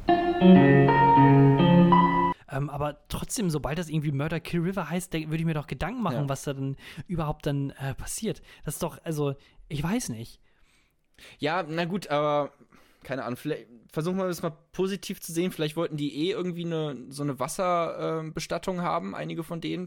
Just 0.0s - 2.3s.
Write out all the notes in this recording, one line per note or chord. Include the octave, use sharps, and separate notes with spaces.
F4
F#3
C#3
A#4
C#3
F3
B5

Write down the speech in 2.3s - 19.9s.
Ähm, aber trotzdem, sobald das irgendwie Murder Kill River heißt, würde ich mir doch Gedanken machen, Ja. was da dann überhaupt dann passiert. Das ist doch, also, ich weiß nicht. Ja, na gut, aber keine Ahnung, vielleicht versuchen wir das mal positiv zu sehen. Vielleicht wollten die eh irgendwie eine, so eine Wasserbestattung Bestattung haben, einige von denen.